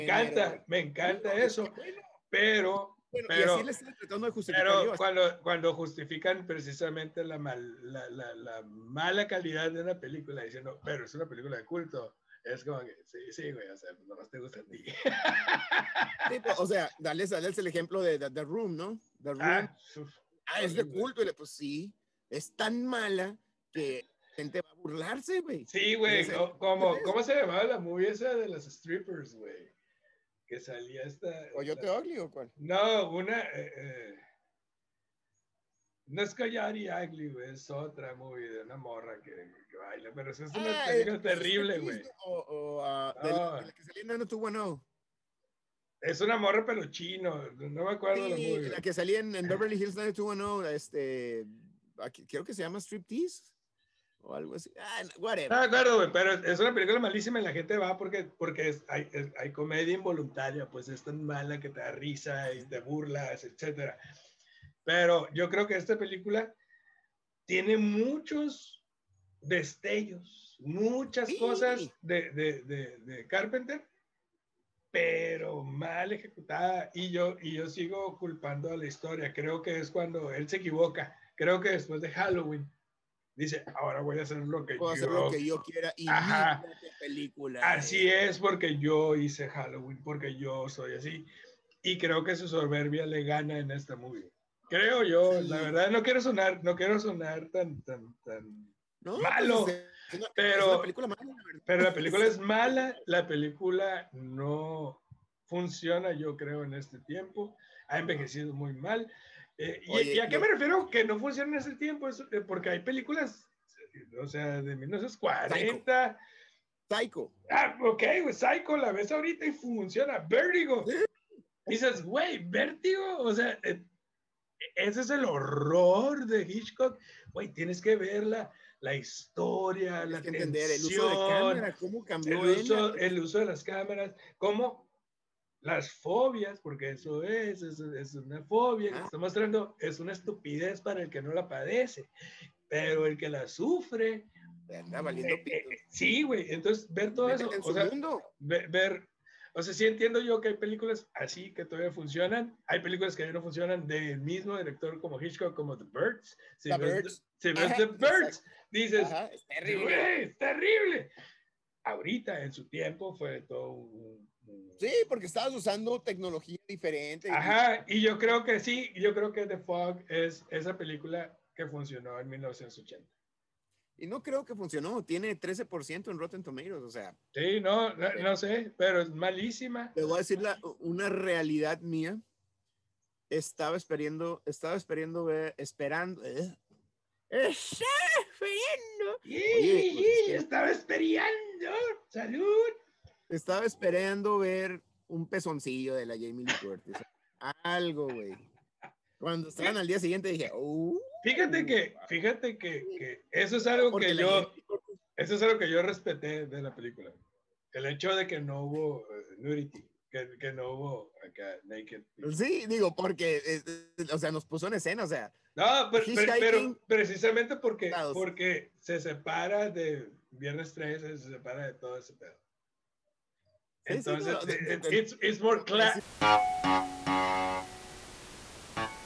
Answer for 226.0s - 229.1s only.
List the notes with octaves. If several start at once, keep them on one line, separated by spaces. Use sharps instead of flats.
G#2
F#2
F#2
A2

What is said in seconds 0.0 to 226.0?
género. encanta, me encanta No, eso. Bueno, Pero, bueno, pero- y así le estoy tratando de justificar pero cuando, cuando justifican precisamente la, mal- la, la- la mala calidad de una película diciendo, pero es una película de culto, es como que, sí, sí, güey, o sea, nomás te gusta a ti. Sí, pues, o sea, dales, dales el ejemplo de The, Room, ¿no? The Room. Ah, Ah, es de culto. Y pues sí, es tan mala que gente va a burlarse, güey. Sí, güey, ese- ¿cómo se llamaba la movie esa de las strippers, güey? Que salía esta... ¿Coyote esta- Ugly o cuál? No, una... eh, eh, no es Coyote Ugly, güey, es otra movie de una morra que, que baila, pero eso es una Ah, película eh, terrible, güey. O, o ah, de, la, de la que salía en 90210. Es una morra pero chino, no me acuerdo la Sí, movie. la que salía en, en Beverly Hills 90210, este, aquí, creo que se llama Striptease o algo así. Ah, whatever. No acuerdo, güey, pero es una película malísima y la gente va porque, porque es- hay, es- hay comedia involuntaria, pues es tan mala que te da risa y te burlas, etcétera. Pero yo creo que esta película tiene muchos destellos, muchas Sí. cosas de, de, de, de Carpenter, pero mal ejecutada. Y yo, y yo sigo culpando a la historia. Creo que es cuando él se equivoca. Creo que después de Halloween dice, ahora voy a hacer lo que Puedo yo hacer lo que yo quiera y Ajá. película. Así es, porque yo hice Halloween, porque yo soy así. Y creo que su soberbia le gana en esta movie. Creo yo, Sí. la verdad, no quiero sonar, no quiero sonar tan, tan, tan No, Malo, pues, es una- pero- es una película mala, la. Pero la película es mala, la película no funciona, yo creo, en este tiempo. Ha envejecido muy mal. Eh, Oye, y a qué yo- me refiero que no funciona en ese tiempo? Es, eh, porque hay películas, o sea, de 1940. Psycho. Ah, ok, güey, Psycho la ves ahorita y funciona. Vértigo. Dices, güey, Vértigo, o sea, eh, ese es el horror de Hitchcock. Güey, tienes que ver la, la historia, la que entender el uso de tensión, cámara, cómo el cambió él. uso, el uso de las cámaras, cómo las fobias, porque eso es, es, es una fobia que Ah. está mostrando, es una estupidez para el que no la padece, pero el que la sufre, Anda valiendo eh, eh, sí, güey, entonces ver todo eso, en o su sea, mundo. ver, ver- o sea, sí entiendo yo que hay películas así que todavía funcionan, hay películas que no funcionan del mismo director como Hitchcock, como The Birds, si The ves, Birds. si ves Ajá, The Birds, dices, Ajá, es terrible. Es terrible. Ahorita, en su tiempo, fue todo un... Sí, porque estabas usando tecnología diferente. Ajá, y yo creo que sí, yo creo que The Fog es esa película que funcionó en 1980. Y no creo que funcionó. Tiene 13% en Rotten Tomatoes. O sea, Sí, no, no, no sé, pero es malísima. te voy a decir la- una realidad mía. Estaba esperando, estaba esperando ver, esperando. eh, Estaba esperando. Oye, pues, es que- estaba esperando. Salud. Estaba esperando ver un pezoncillo de la Jamie Lee Curtis. Algo, güey. Cuando estaban al día siguiente dije, uh, Fíjate que, fíjate que, que eso es algo que yo, eso es algo que yo respeté de la película. El hecho de que no hubo eh, nudity, que, que no hubo acá naked. Sí, digo, porque, o sea, nos puso en escena, o sea, No, pero, pero- precisamente porque, porque se separa de Viernes 13, se separa de todo ese pedo. Entonces, it- it's, it's more classy.